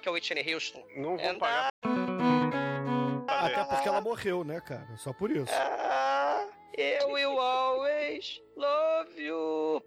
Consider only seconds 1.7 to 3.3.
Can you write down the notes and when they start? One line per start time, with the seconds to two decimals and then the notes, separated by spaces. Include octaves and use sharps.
1.85 A3 B3
1.96 F#3
2.08 F#3
2.19 E3 B3
2.30 D#3
2.41 D#3
2.52 C#3 C#4
2.86 B3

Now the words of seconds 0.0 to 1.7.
que a Whitney Houston. Não vou É, pagar